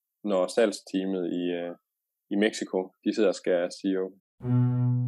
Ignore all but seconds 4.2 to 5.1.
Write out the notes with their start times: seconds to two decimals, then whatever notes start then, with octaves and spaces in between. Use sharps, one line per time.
4.41 B2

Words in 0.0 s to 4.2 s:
når salgsteamet i, øh, i Mexico, de sidder og skal sige,